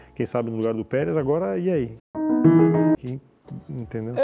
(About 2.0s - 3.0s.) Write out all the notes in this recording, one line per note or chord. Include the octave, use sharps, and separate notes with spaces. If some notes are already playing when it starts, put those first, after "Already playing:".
D#4
B3
E3
G#4
D#4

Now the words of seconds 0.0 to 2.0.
quem sabe no lugar do Pérez. Agora e aí?